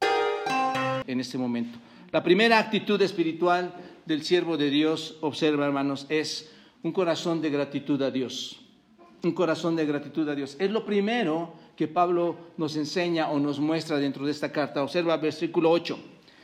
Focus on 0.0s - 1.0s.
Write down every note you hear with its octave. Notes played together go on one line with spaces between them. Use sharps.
G#4 A#4 D5 F5 G5
C4 G5
C3 C4